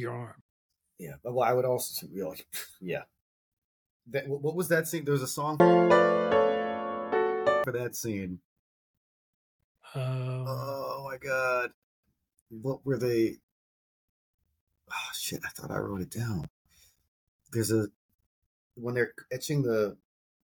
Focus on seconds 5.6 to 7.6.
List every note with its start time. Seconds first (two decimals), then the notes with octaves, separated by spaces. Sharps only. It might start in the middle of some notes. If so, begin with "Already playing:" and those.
Already playing: F3 A3 F4 C#5 F5
5.90 B4 D5
6.31 A4 C#5
7.12 F#4 A4
7.47 D5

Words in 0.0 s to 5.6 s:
your arm. Yeah, well, I would also, you know, yeah. That, what was that scene? There was a song